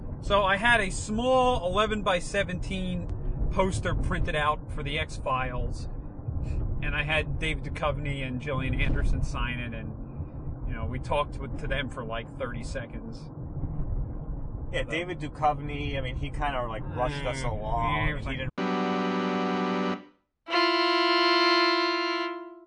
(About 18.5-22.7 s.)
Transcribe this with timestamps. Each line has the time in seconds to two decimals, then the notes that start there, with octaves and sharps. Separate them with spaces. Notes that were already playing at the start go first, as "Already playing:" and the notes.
18.58 F#3 G3 B3 D4
20.50 E4 F4